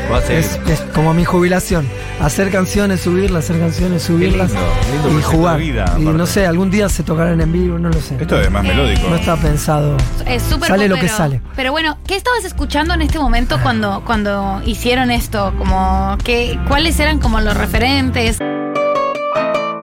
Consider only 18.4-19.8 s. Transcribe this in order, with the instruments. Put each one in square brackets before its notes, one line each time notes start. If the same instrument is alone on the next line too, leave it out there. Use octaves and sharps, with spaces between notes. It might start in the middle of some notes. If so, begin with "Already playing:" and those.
Already playing: [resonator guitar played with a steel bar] D3 G3 B3
D5
C#5
D5
E3 A3 C4 D#5
D5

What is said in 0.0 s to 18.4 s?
Es, es como mi jubilación. Hacer canciones, subirlas, hacer canciones, subirlas. lindo, lindo y jugar. vida, y no sé, algún día se tocarán en vivo, no lo sé. Esto es más Eh, melódico. No está pensado. Es súper Sale lo que sale. Pero bueno, ¿qué estabas escuchando en este momento cuando, cuando hicieron esto? Como que, ¿Cuáles eran como los referentes?